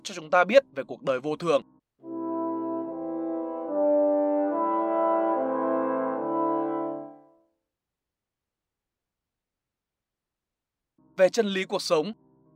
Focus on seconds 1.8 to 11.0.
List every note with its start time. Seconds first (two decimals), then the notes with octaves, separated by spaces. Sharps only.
2.01 C3 A3 E4
2.84 E2 E3 C4 E4
3.67 G2 G3 D4
4.50 A2 G3 E4
5.33 A2 E3 C4 E4
6.16 D3 A3 C4 E4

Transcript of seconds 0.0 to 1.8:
cho chúng ta biết về cuộc đời vô thường,